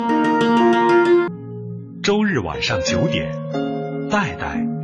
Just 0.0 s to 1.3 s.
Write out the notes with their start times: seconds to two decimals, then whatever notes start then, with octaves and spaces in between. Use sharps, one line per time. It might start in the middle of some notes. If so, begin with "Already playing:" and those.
Already playing: A#3
0.09 D#4 A#4
0.24 A#4
0.41 A#3
0.57 F4 A#4
0.73 A#3
0.89 F4
1.05 F4